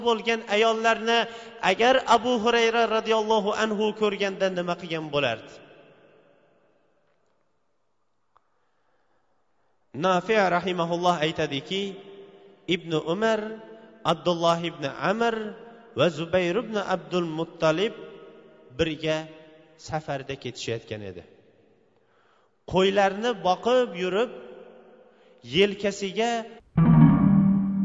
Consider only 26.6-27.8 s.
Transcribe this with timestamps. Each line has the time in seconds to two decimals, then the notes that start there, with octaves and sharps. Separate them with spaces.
26.78 E3
26.85 A#3
26.93 D#3
27.01 C#4
27.08 G3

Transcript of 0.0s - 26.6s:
bo'lgan ayollarni agar abu hurayra roziyallohu anhu ko'rganda nima qilgan bo'lardi? Nafiya rahimaulloh aytadiki ibn umar abdulloh ibn amir va zubayr ibn abdul muttalib birga safarda ketishayotgan edi. Qo'ylarni boqib yurib yelkasiga